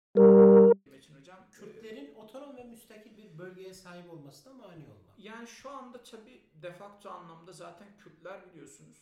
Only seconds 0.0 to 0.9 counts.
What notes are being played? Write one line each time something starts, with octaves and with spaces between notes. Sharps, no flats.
G3 A#4